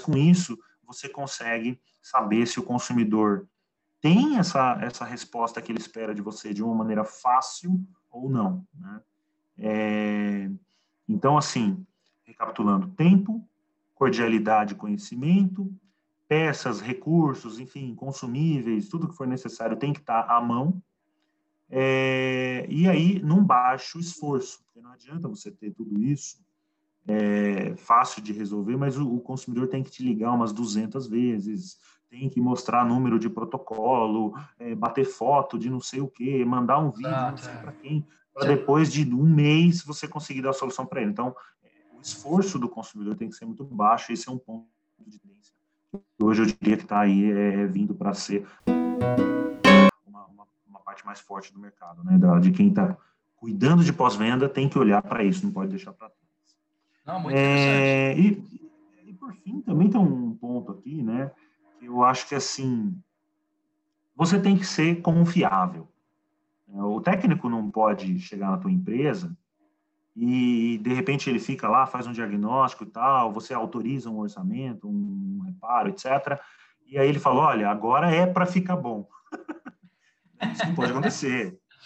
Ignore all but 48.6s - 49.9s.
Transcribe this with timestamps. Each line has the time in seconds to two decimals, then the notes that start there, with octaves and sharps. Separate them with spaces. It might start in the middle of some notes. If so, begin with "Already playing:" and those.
48.67 B3 E4
49.01 B2
49.17 C#4 D#4 B4
49.64 G3 C4 D4 G#4 C#5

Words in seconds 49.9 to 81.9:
uma, uma, uma, parte mais forte do mercado, né? Da, de quem está cuidando de pós-venda tem que olhar para isso, não pode deixar para trás. Não, muito é, e, e, por fim, também tem um ponto aqui, né? Que eu acho que assim, você tem que ser confiável. O técnico não pode chegar na tua empresa e de repente ele fica lá, faz um diagnóstico e tal, você autoriza um orçamento, um reparo, etc. E aí ele fala: olha, agora é para ficar bom. Isso não pode acontecer.